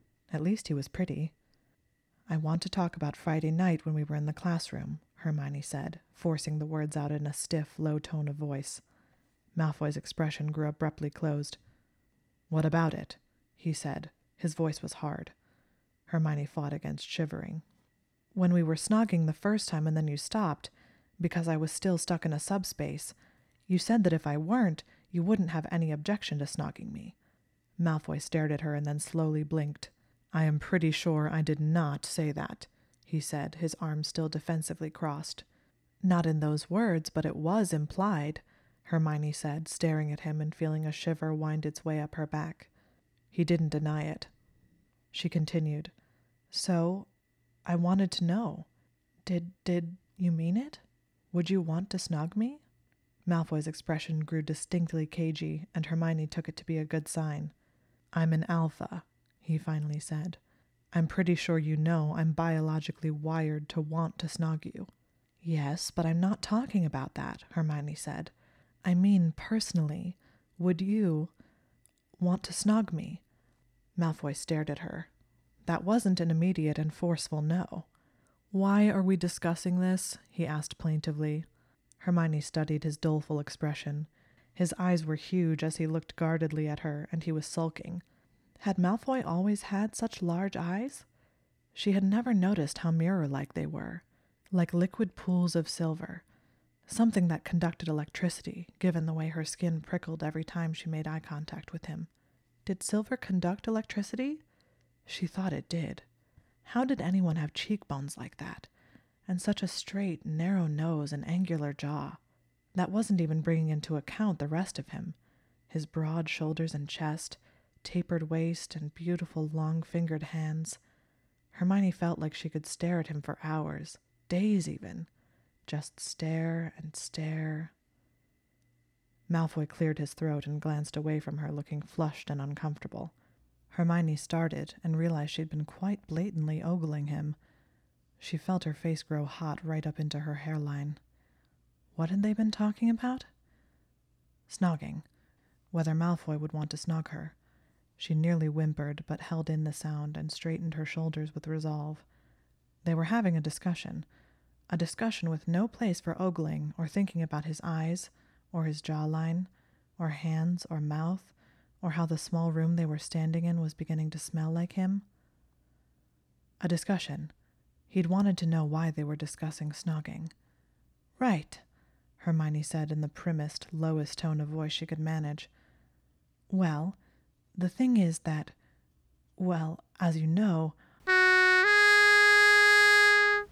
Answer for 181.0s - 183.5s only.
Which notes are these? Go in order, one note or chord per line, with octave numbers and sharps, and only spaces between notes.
F#4
G#4